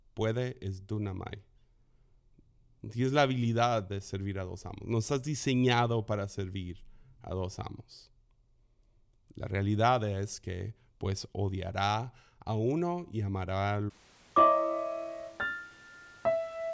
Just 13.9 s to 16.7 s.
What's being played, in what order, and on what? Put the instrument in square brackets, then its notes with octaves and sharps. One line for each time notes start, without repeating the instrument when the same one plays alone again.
[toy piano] E4 C6 D6 [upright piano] C#5 D#5 E5
[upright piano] F6 A6
E5